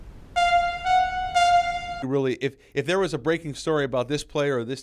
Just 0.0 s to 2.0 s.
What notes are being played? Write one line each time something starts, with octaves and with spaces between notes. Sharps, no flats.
F5
F#5
F5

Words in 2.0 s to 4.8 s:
really if if there was a breaking story about this player or this